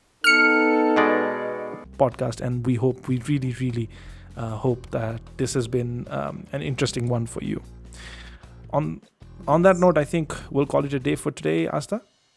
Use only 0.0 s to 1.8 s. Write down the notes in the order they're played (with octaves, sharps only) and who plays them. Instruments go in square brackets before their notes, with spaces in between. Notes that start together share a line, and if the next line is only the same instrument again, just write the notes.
[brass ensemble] B3 D#4 A4 [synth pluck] F6 C#7
[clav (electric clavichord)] B2 G#3 D5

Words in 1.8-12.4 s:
podcast and we hope we really really hope that this is been an interesting one for you on on that note, I think we'll call it a day for today, Asta.